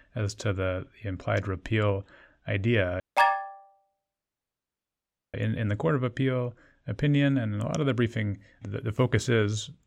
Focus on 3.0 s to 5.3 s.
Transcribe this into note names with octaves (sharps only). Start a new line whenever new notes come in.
D5 G5 A#5 D6 G#6 A6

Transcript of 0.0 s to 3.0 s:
as to the, the implied repeal idea.